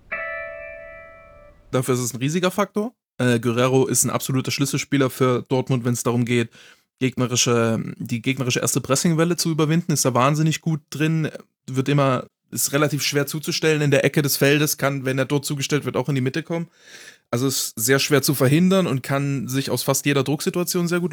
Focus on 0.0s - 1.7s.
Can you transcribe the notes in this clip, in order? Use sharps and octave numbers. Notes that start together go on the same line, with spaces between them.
C#5 D5 E5